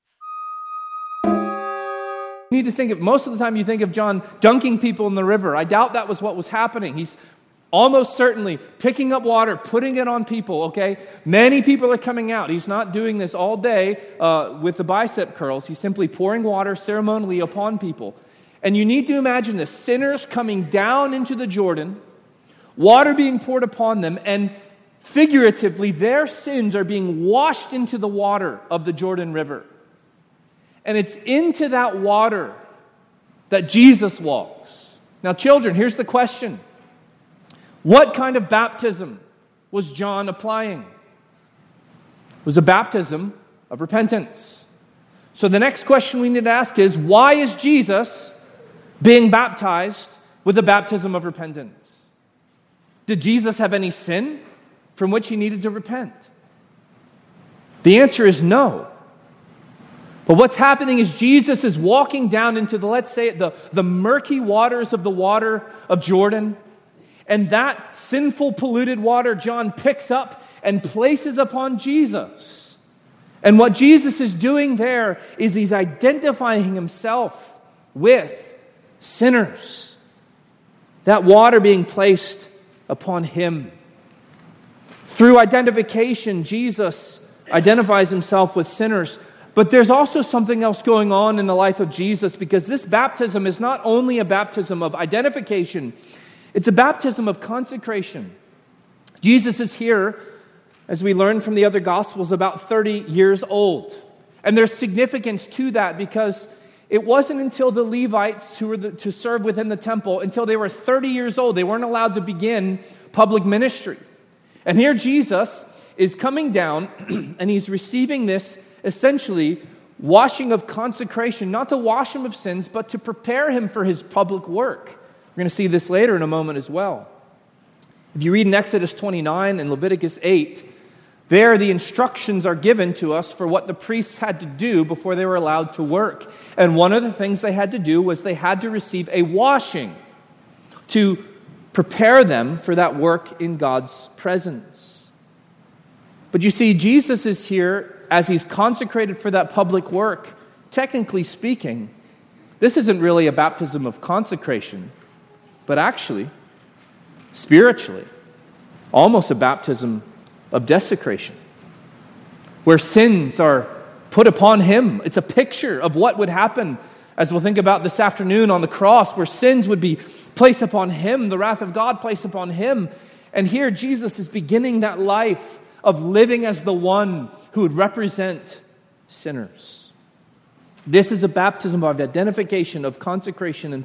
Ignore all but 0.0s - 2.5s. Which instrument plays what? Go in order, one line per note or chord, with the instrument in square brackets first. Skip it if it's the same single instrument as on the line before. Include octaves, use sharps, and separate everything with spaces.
[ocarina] D#6
[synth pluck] G#3 E4 F4 [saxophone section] G4 C#5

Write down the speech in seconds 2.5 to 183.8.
need to think of, most of the time you think of John dunking people in the river. I doubt that was what was happening. He's almost certainly picking up water, putting it on people, okay? Many people are coming out. He's not doing this all day uh, with the bicep curls. He's simply pouring water ceremonially upon people. And you need to imagine the sinners coming down into the Jordan, water being poured upon them, and figuratively, their sins are being washed into the water of the Jordan River. And it's into that water that Jesus walks. Now, children, here's the question What kind of baptism was John applying? It was a baptism of repentance. So, the next question we need to ask is why is Jesus being baptized with the baptism of repentance? Did Jesus have any sin from which he needed to repent? The answer is no. But what's happening is Jesus is walking down into the, let's say, the, the murky waters of the water of Jordan. And that sinful, polluted water, John picks up and places upon Jesus. And what Jesus is doing there is he's identifying himself with sinners. That water being placed upon him. Through identification, Jesus identifies himself with sinners but there's also something else going on in the life of Jesus because this baptism is not only a baptism of identification, It's a baptism of consecration. Jesus is here, as we learn from the other Gospels, about 30 years old. And there's significance to that because it wasn't until the Levites who were the, to serve within the temple, until they were 30 years old, they weren't allowed to begin public ministry. And here Jesus is coming down and he's receiving this essentially washing of consecration, not to wash him of sins, but to prepare him for his public work. We're going to see this later in a moment as well. If you read in Exodus 29 and Leviticus 8, there, the instructions are given to us for what the priests had to do before they were allowed to work. And one of the things they had to do was they had to receive a washing to prepare them for that work in God's presence. But you see, Jesus is here as he's consecrated for that public work. Technically speaking, this isn't really a baptism of consecration, but actually, spiritually, almost a baptism of desecration, where sins are put upon him. It's a picture of what would happen, as we'll think about this afternoon on the cross, where sins would be placed upon him, the wrath of God placed upon him. And here Jesus is beginning that life of living as the one who would represent sinners. This is a baptism of identification, of consecration, and